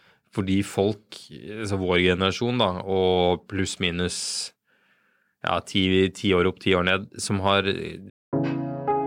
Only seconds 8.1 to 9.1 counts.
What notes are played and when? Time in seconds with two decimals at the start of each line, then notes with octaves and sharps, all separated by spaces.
8.33 E2 C#3 E3
8.87 G#4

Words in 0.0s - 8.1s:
Fordi folk, altså vår generasjon da, og pluss-minus ja, ti, ti år opp, ti år ned, som har